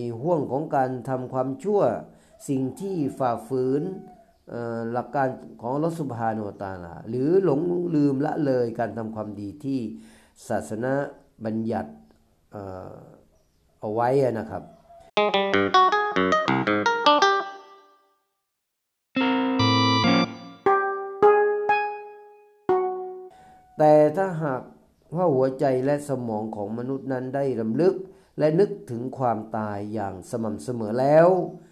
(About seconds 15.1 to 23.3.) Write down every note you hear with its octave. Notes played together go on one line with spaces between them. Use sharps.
G#3
G3
G2
F#4
G#4
F#2
D#5
C2
G#2
A#4
D4
G4
C4 A#4
A2 B5 D6
F3 A#3 C#4 D6
G4
G#4
G#5
F#4